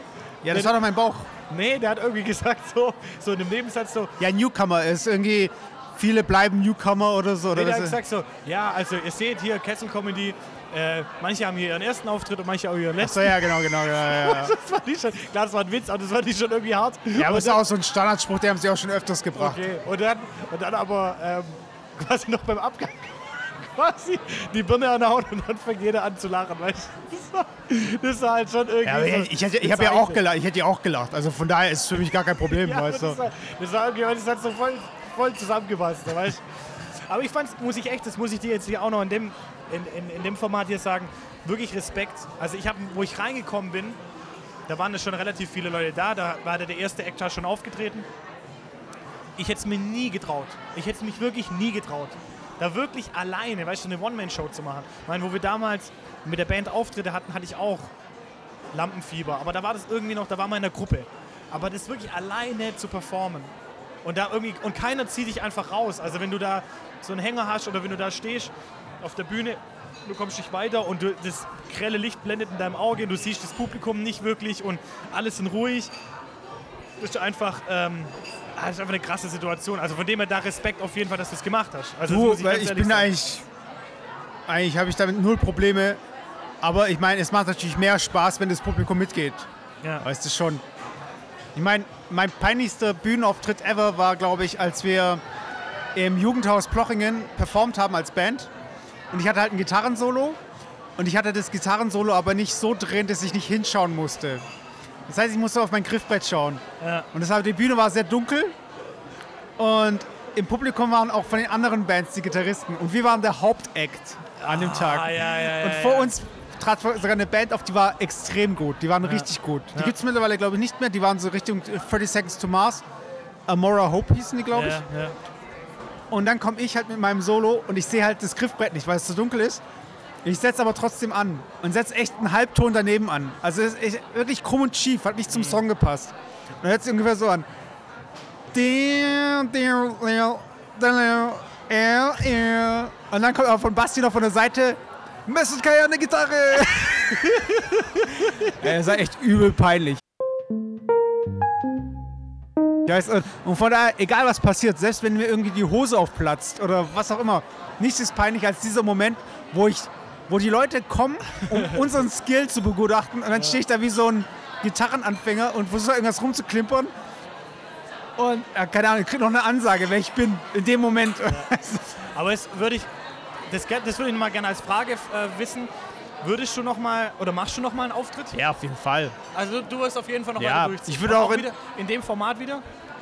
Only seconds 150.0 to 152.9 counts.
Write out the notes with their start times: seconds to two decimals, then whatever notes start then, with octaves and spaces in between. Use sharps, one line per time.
150.20 C5
150.50 A3
150.89 A#4
151.26 G2
151.42 G#5
151.64 C4
151.79 C2
152.57 D#4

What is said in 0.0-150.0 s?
Ja, das war doch mein Bauch. Nee, der hat irgendwie gesagt so, so in einem Nebensatz so, Ja, Newcomer ist irgendwie viele bleiben Newcomer oder so. Oder Nee, der hat gesagt so, ja, also ihr seht hier Kessel Comedy, äh, manche haben hier ihren ersten Auftritt und manche auch ihren letzten. so, ja, genau, genau. Ja, ja, ja. Das war nicht schon, klar, das war ein Witz, aber das war nicht schon irgendwie hart. ja aber das ist auch so ein Standardspruch, den haben sie auch schon öfters gebracht. Okay, und dann, und dann aber ähm, quasi noch beim Abgang quasi die Birne anhauen und dann fängt jeder an zu lachen, weißt du? Das war, das halt schon irgendwie. Ja, ich, ich, hätte- ich habe ja auch gelacht. Ich hätte ja auch gelacht. Also von daher ist es für mich gar kein Problem, Ja, weißt das, du. war, das war irgendwie, das hat so voll, voll zusammengepasst, weißt du? Aber ich fand's, muss ich echt, das muss ich dir jetzt hier auch noch in dem, in, in, in dem Format hier sagen, wirklich Respekt. Also ich habe, wo ich reingekommen bin, da waren schon relativ viele Leute da, da war der erste Actor schon aufgetreten. Ich hätte es mir nie getraut. Ich hätte es mich wirklich nie getraut. Da wirklich alleine, weißt du, eine One-Man-Show zu machen. Ich meine, wo wir damals mit der Band Auftritte hatten, hatte ich auch Lampenfieber. Aber da war das irgendwie noch, da war man in der Gruppe. Aber das wirklich alleine zu performen. Und da irgendwie, und keiner zieht dich einfach raus. Also wenn du da so einen Hänger hast oder wenn du da stehst auf der Bühne, du kommst nicht weiter und du, das grelle Licht blendet in deinem Auge, du siehst das Publikum nicht wirklich und alles sind ruhig. Das ist einfach, ähm, das ist einfach eine krasse Situation. Also von dem her da Respekt auf jeden Fall, dass du es gemacht hast. Also Du, weil ganz ich bin sagen. eigentlich, eigentlich habe ich damit null Probleme. Aber ich meine, es macht natürlich mehr Spaß, wenn das Publikum mitgeht. Ja. Weißt du schon. Ich meine, mein peinlichster Bühnenauftritt ever war, glaube ich, als wir im Jugendhaus Plochingen performt haben als Band. Und ich hatte halt ein Gitarrensolo. Und ich hatte das Gitarrensolo aber nicht so drin, dass ich nicht hinschauen musste. Das heißt, ich musste auf mein Griffbrett schauen. Ja. Und deshalb, die Bühne war sehr dunkel. Und im Publikum waren auch von den anderen Bands die Gitarristen. Und wir waren der Hauptakt an dem Tag. Ah, ja, ja, und vor uns trat sogar eine Band auf, die war extrem gut. Die waren richtig gut. Die Ja. gibt es mittlerweile, glaube ich, nicht mehr. Die waren so Richtung 30 Seconds to Mars. Amora Hope hießen die, glaube ich. Und dann komme ich halt mit meinem Solo und ich sehe halt das Griffbrett nicht, weil es so dunkel ist. Ich setze aber trotzdem an und setze echt einen Halbton daneben an. Also es ist wirklich krumm und schief, hat nicht zum Song gepasst. Und dann hört sich ungefähr so an. Und dann kommt aber von Basti noch von der Seite. Messes keine eine Gitarre. Ja, Das war echt übel peinlich.